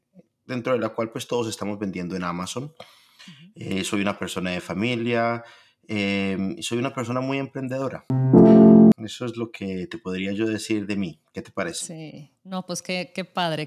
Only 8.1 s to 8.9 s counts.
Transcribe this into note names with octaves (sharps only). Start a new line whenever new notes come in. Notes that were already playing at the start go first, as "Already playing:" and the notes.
Already playing: C3
F3 A3 C#4 E4 G4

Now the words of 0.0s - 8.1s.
dentro de la cual pues todos estamos vendiendo en Amazon. Eh, soy una persona de familia, eh, soy una persona muy emprendedora.